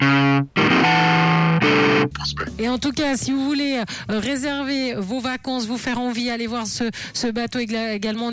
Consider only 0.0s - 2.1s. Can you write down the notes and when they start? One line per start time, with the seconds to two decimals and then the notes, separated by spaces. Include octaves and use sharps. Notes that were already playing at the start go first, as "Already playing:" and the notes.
0.02 C#3
0.57 A2 D#3 G3
0.70 F3 A#3 C4 D#4 G4
0.83 E3 F#5 A5
1.62 C3 G3 A3 D4 A4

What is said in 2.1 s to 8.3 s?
prospects. Et en tout cas, si vous voulez euh, réserver vos vacances, vous faire envie, aller voir ce, ce bateau également